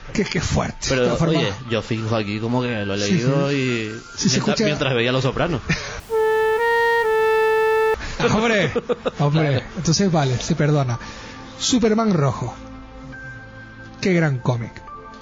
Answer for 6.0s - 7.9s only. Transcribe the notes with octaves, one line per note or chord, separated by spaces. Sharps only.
A4
A#4
A4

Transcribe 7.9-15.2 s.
hombre, hombre. Entonces vale, se perdona. Superman rojo. Qué gran cómic.